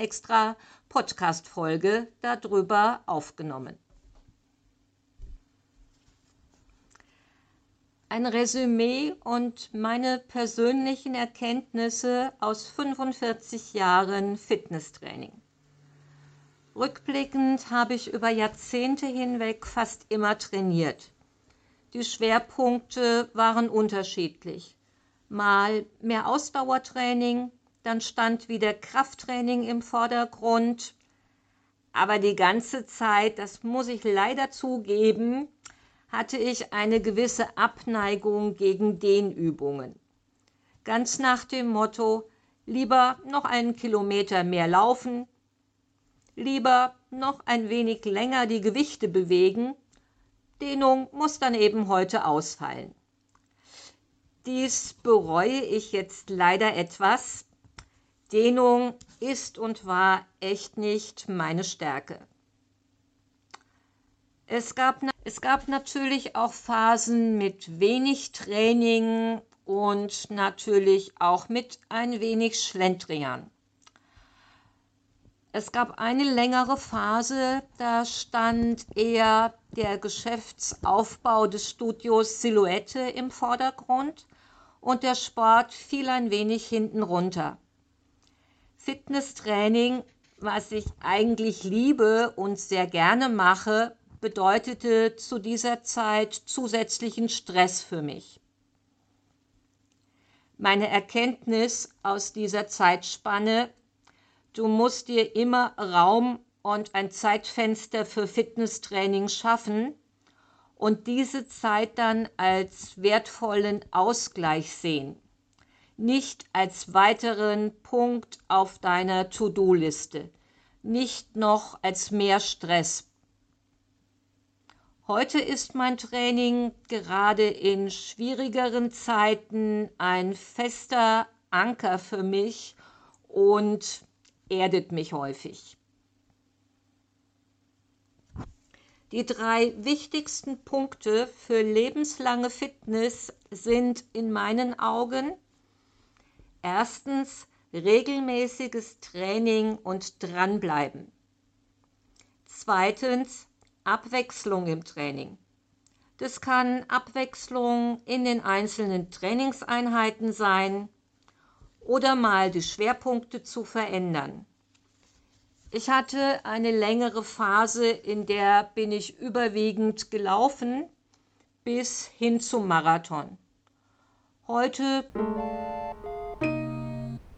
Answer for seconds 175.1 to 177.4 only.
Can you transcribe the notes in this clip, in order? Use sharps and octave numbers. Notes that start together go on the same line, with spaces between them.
G#3 A3
D5 F5 A5
G#4 F5
C3 A#3 D#4 D#7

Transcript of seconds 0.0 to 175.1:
extra Podcast-Folge darüber aufgenommen. Ein Resümee und meine persönlichen Erkenntnisse aus 45 Jahren Fitnesstraining. Rückblickend habe ich über Jahrzehnte hinweg fast immer trainiert. Die Schwerpunkte waren unterschiedlich. Mal mehr Ausdauertraining, dann stand wieder Krafttraining im Vordergrund. Aber die ganze Zeit, das muss ich leider zugeben, hatte ich eine gewisse Abneigung gegen Dehnübungen. Ganz nach dem Motto, lieber noch einen Kilometer mehr laufen, lieber noch ein wenig länger die Gewichte bewegen. Dehnung muss dann eben heute ausfallen. Dies bereue ich jetzt leider etwas. Dehnung ist und war echt nicht meine Stärke. Es gab, es gab natürlich auch Phasen mit wenig Training und natürlich auch mit ein wenig Schlendrian. Es gab eine längere Phase, da stand eher der Geschäftsaufbau des Studios Silhouette im Vordergrund und der Sport fiel ein wenig hinten runter. Fitnesstraining, was ich eigentlich liebe und sehr gerne mache, bedeutete zu dieser Zeit zusätzlichen Stress für mich. Meine Erkenntnis aus dieser Zeitspanne Du musst dir immer Raum und ein Zeitfenster für Fitnesstraining schaffen und diese Zeit dann als wertvollen Ausgleich sehen, nicht als weiteren Punkt auf deiner To-Do-Liste, nicht noch als mehr Stress. Heute ist mein Training gerade in schwierigeren Zeiten ein fester Anker für mich und erdet mich häufig. Die drei wichtigsten Punkte für lebenslange Fitness sind in meinen Augen erstens regelmäßiges Training und dranbleiben. Zweitens Abwechslung im Training. Das kann Abwechslung in den einzelnen Trainingseinheiten sein, oder mal die Schwerpunkte zu verändern. Ich hatte eine längere Phase, in der bin ich überwiegend gelaufen bis hin zum Marathon. Heute